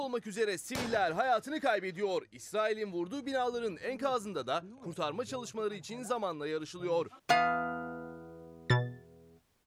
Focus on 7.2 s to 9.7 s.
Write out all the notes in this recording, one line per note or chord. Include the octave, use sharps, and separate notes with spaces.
E2 B3 F5
B2 A6